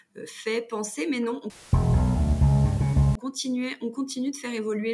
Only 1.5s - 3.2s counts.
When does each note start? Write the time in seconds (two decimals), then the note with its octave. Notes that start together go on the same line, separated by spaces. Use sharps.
1.73 E1
1.93 B1
2.15 D2
2.41 C#2
2.64 G2
2.80 C#3
2.96 C#2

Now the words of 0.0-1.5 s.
fait, pensé. Mais non, on